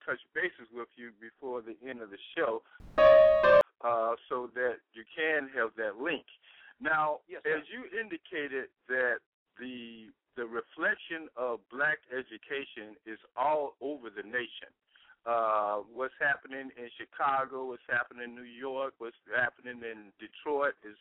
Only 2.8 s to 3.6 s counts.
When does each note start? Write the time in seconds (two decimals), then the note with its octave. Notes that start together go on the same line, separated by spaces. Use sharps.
2.98 C#5 D#5
3.43 C5 D5